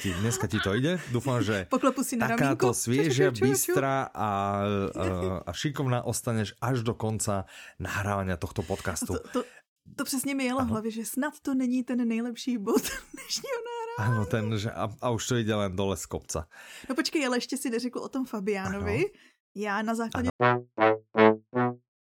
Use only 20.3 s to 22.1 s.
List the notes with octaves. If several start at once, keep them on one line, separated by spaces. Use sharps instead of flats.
B2
A2
A2
B2